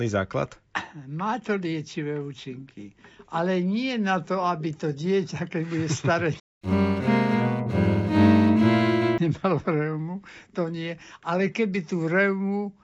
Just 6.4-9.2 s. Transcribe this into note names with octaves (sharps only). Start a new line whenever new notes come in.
F#2 G3
C3 G#3 A#3
B2
F2 G#2 G3
G2 A3 D#4
A#2 E4 F4